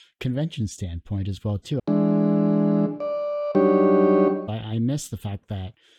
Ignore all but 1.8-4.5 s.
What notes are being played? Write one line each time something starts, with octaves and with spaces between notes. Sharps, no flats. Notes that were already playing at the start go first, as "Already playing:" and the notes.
E3 G#3 D4
D5
F#3 G3 D4 D#4 G4 C#5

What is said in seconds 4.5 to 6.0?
I, I miss the fact that